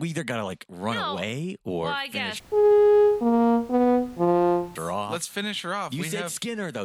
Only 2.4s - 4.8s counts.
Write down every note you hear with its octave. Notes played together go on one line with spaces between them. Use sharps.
G#4
A#3
B3
F3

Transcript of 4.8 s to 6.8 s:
her off. Let's finish her off. you we said have Skinner though.